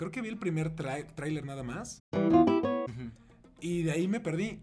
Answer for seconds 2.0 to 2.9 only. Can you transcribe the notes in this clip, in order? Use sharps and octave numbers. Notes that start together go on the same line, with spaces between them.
E3 G3
E2 F4
E4 G4
B3 C#5